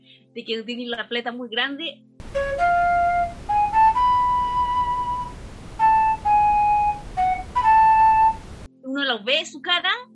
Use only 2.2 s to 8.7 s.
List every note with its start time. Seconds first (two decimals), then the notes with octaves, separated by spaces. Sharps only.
2.35 C#5
2.58 F5
3.49 G#5
3.72 A5
3.95 B5
5.79 A5
6.25 G#5
7.17 F#5
7.55 B5
7.63 A5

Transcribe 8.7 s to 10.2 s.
uno lo ve, su cara,